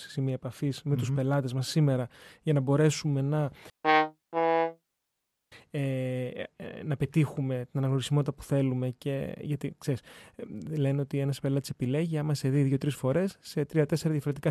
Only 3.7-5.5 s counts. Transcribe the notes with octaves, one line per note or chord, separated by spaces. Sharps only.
D#3
E3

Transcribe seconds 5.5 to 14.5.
ε, ε, να πετύχουμε την αναγνωρισιμότητα που θέλουμε και γιατί ξέρεις, ε, λένε ότι ένας πελάτης επιλέγει άμα σε δει δύο-τρεις φορές σε τρία-τέσσερα διαφορετικά